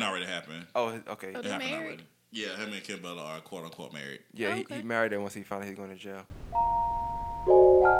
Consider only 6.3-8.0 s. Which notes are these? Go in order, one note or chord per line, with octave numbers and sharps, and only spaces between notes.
F5 A#5
F#4 A4 C5 D5 D#5 G#5
F#5 G#5 A5 F6